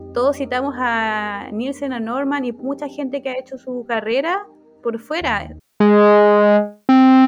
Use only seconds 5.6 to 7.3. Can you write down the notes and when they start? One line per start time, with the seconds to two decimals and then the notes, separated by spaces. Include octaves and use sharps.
5.80 G#3
6.89 C4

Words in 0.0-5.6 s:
Todos citamos a Nielsen, a Norman y mucha gente que ha hecho su carrera por fuera.